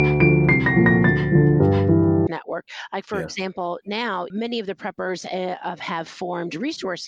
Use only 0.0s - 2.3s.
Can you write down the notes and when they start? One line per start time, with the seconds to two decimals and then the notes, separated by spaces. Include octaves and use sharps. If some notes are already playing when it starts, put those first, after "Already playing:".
Already playing: D2 D7
0.20 D3 F3 D7
0.48 C2 C7
0.66 A#6
0.76 A#2 F3
0.86 A#6
1.04 D2 A6
1.32 D3 F3
1.60 G2
1.88 E3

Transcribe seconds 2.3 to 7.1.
network. Like for yeah. example, now many of the preppers uh, have formed resource